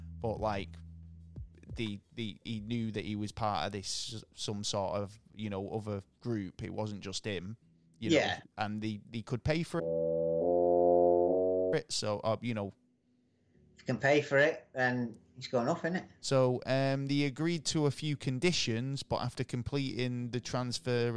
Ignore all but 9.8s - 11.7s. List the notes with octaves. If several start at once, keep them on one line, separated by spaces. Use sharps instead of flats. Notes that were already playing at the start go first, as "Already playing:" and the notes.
Already playing: E2
F2
F#2